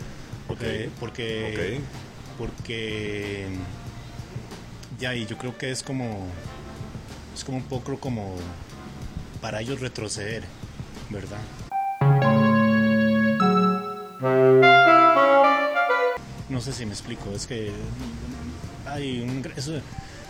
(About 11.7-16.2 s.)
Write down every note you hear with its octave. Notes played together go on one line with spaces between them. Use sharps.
G5
C#3
D2 A2 C#5 C6
F#3 G#4 F#5 E6
C3
F5
E4
C#4
D5
F5
B4